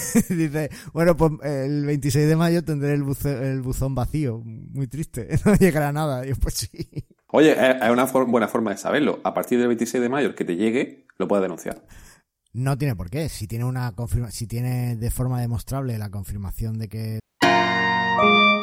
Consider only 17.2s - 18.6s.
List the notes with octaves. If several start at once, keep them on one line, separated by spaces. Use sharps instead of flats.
F#2 A#2 F4 A#5
G#3 D#5 D6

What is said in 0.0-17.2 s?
dice, bueno, pues el 26 de mayo tendré el, buzón vacío. Muy triste. No llegará nada. Yo, pues sí. Oye, es una for- buena forma de saberlo. A partir del 26 de mayo, el que te llegue, lo puedes denunciar. No tiene por qué. Si tiene una confirma si tiene de forma demostrable la confirmación de que.